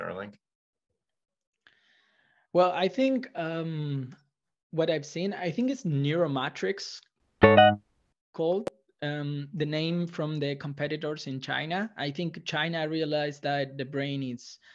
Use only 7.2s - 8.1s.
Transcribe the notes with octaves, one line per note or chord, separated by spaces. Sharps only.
G#2 A4 C#5
D#5 F#5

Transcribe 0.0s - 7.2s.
neuralink well i think um, what i've seen i think it's NeuraMatrix